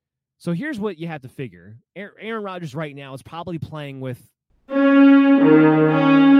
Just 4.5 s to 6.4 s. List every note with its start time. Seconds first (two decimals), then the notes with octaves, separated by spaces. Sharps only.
4.73 C#4
5.40 D#3
5.87 C#4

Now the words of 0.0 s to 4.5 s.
So here's what you have to figure: Aaron Rodgers right now is probably playing with